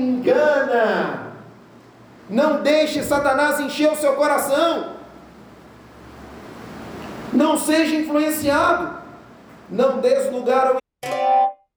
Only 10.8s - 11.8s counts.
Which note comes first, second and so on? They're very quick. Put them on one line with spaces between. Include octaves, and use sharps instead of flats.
B3 C4 F4 D5